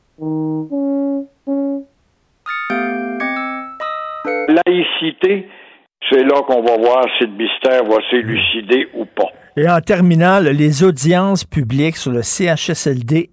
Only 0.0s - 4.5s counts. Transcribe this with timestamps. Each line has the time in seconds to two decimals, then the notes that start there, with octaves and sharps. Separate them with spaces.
0.21 D#3
0.71 C#4
1.48 C#4
2.46 D#6 F6 A6 C#7
2.70 A3 B3 G4 F5 G6 D7
3.20 C4 D#5 D6 G#6 C#7
3.36 E6
3.80 D#5 B5 D#6 E6
4.25 D4 A4 B4 F5 C#7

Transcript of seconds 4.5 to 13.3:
laïcité, c'est là qu'on va voir si le mystère va s'élucider ou pas. Et en terminant, les audiences publiques sur le CHSLD